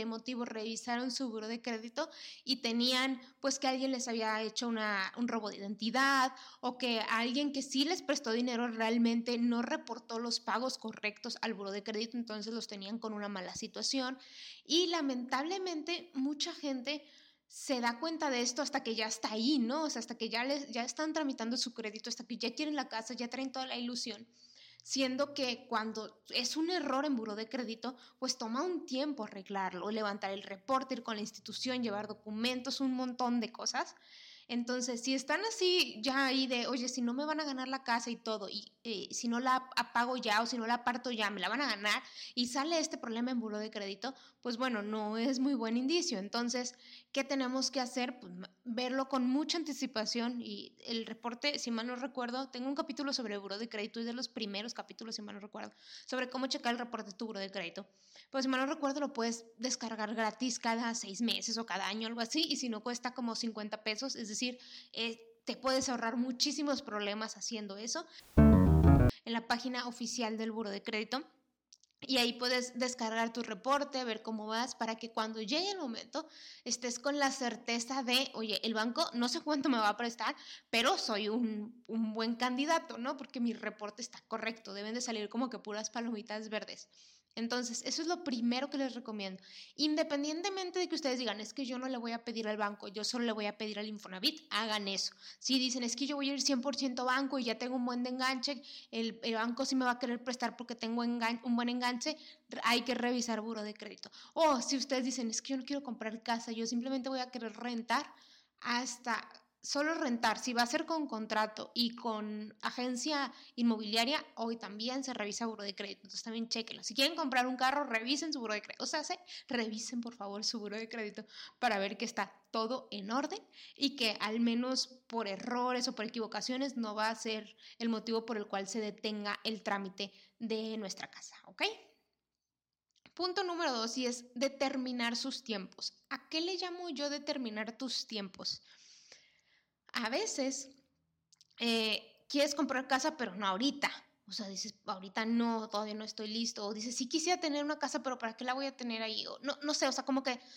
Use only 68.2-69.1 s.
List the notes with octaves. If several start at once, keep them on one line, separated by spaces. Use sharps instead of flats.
D2 D3 A3
F#2
D#2
E2 C#3
G1 B2